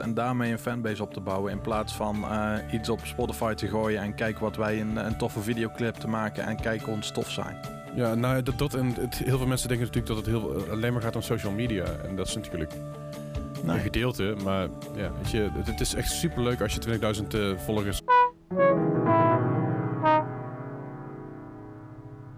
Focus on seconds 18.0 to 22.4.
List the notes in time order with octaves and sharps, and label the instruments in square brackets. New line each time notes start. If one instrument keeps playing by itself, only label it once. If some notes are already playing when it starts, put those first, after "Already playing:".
Already playing: [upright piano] E3 G#3
[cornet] B4
[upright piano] F#3
[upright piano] C#3 E3 [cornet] C#5
[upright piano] E3 G#3
D#3
C#3 E3
B2 D#3
[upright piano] A2 C#3 [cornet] E4
[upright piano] B2 D#3
B2 D#3
C#3 E3
D#3 F#3
[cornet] D#4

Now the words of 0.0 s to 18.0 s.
en daarmee een fanbase op te bouwen. In plaats van eh, iets op Spotify te gooien en kijken wat wij een, een toffe videoclip te maken en kijken hoe ons tof zijn. Ja, nou dat, dat en het, heel veel mensen denken natuurlijk dat het heel, alleen maar gaat om social media. En dat is natuurlijk Nee. een gedeelte. Maar ja, weet je, het, het is echt super leuk als je 20.000 eh, volgers